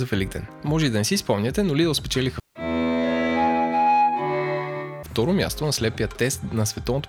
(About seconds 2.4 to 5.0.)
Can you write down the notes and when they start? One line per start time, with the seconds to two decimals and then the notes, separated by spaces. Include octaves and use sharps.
2.58 E2 E4
3.01 C#5
3.34 G#5
3.71 G#5
4.16 D3 D4 E4 F#4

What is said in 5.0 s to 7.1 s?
второ място на слепия тест на световното